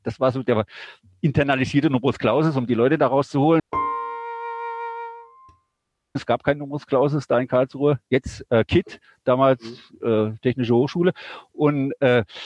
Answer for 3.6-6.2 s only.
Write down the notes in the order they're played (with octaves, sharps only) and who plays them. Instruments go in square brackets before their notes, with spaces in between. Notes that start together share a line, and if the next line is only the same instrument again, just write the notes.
[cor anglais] A#4 [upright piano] C6